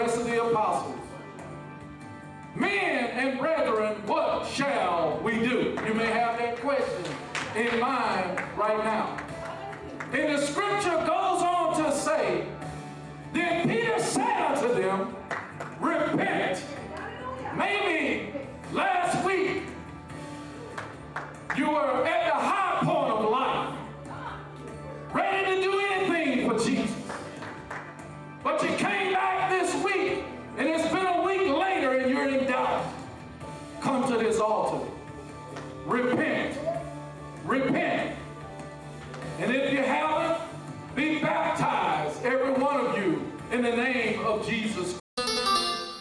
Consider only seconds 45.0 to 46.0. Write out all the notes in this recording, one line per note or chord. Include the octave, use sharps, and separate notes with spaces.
B3
A4
B3
G4
F4